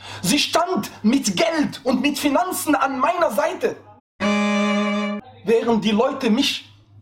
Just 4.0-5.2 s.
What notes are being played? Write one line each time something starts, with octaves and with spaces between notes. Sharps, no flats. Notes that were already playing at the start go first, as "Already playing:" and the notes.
G#3 D5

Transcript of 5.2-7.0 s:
während die Leute mich